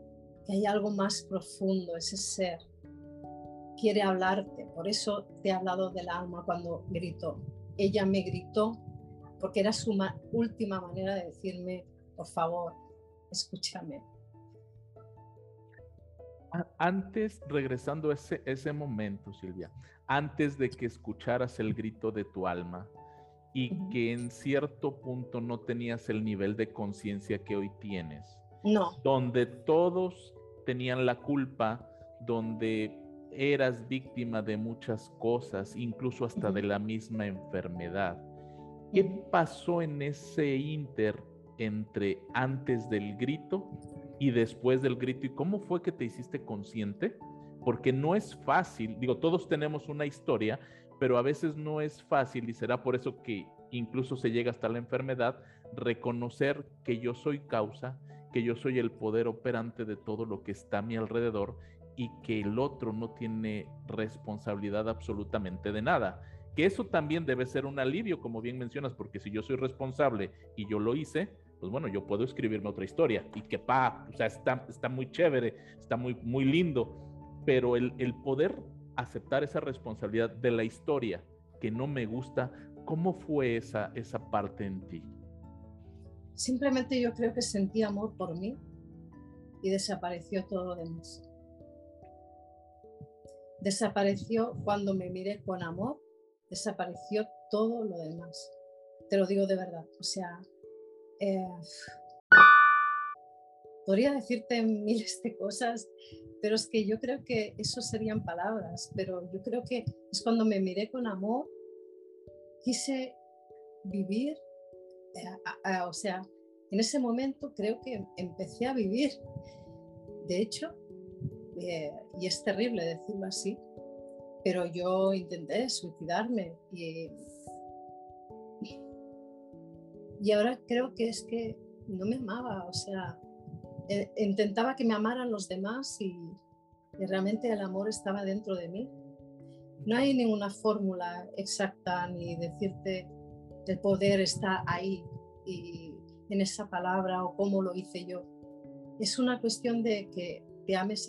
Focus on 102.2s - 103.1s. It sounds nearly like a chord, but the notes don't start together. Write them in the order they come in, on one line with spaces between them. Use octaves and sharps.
F#6 A6 D#6 D6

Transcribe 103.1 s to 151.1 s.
podría decirte miles de cosas, pero es que yo creo que eso serían palabras, pero yo creo que es cuando me miré con amor, quise vivir, eh, o sea, en ese momento creo que empecé a vivir. De hecho, eh, y es terrible decirlo así, pero yo intenté suicidarme y, y ahora creo que es que no me amaba, o sea, eh, intentaba que me amaran los demás y, realmente el amor estaba dentro de mí. No hay ninguna fórmula exacta ni decirte el poder está ahí y en esa palabra o cómo lo hice yo. Es una cuestión de que te ames